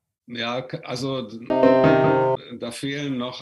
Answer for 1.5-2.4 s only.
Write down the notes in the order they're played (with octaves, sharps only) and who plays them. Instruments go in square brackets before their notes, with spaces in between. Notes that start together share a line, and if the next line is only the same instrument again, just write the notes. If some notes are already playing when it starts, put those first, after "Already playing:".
Already playing: [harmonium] C3 [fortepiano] D#4
[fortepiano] C4
D#3
D#3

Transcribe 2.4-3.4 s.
da fehlen noch